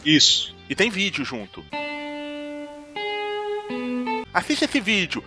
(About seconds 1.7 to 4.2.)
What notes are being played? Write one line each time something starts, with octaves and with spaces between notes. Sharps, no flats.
D4
G#4
B3
A4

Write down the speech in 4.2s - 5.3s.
Assiste esse vídeo.